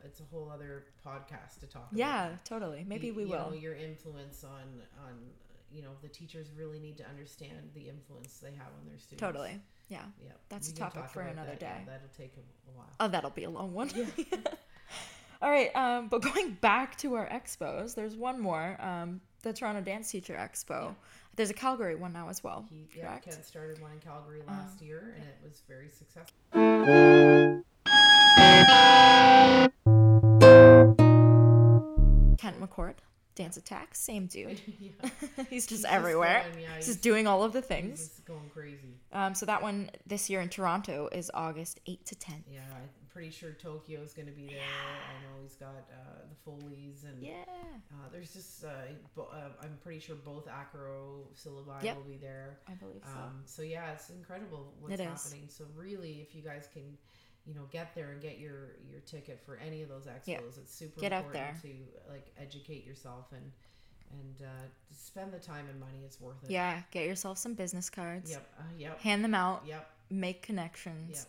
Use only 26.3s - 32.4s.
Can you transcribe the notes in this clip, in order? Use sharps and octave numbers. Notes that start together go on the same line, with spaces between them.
A3 E4
D3 F4 G#5
G#5 G#6
E2 F#3 G5
C4 B4
A2
A2
E2 C5
A#2 D#4
D1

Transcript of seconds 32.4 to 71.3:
kent mccord dance attack same dude yeah. he's just just everywhere going, yeah, he's he's- just doing all of the things just going crazy. Um, so that one this year in Toronto is August 8 to 10. Yeah, pretty sure Tokyo's going to be there. I know he's got uh, the Foley's and Yeah. uh, there's just uh, bo- uh, I'm pretty sure both Acro Syllabi Yep. will be there. I believe so. Um, so yeah, it's incredible what's It is. happening. So really, if you guys can, you know, get there and get your your ticket for any of those expos, Yeah. it's super Get important to like educate yourself and and uh, spend the time and money. It's worth it. yeah, get yourself some business cards. Yep. Uh, yep. Hand them out. Yep. Make connections.